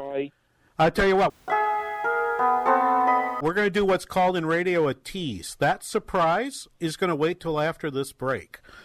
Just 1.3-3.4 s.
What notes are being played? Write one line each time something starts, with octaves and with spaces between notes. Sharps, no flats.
G#4 E5 F#5
A#4
B3
B3 C4 A4
D#5 B5